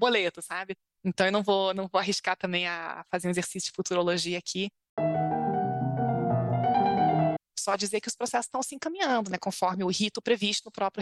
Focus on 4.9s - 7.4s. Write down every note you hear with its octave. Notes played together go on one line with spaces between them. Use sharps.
D#3 E5
D#3 F#5
A#3 G5
G5
G3
F#5
C3
C3
A#3 F#5
F5
F3
F5
B2 E5
B2
F5
A#3 F#5
G5
G3
G5
D#3 F#5
F5
D#3
E5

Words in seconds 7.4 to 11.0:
só dizer que os processos estão se encaminhando, né, conforme o rito previsto no próprio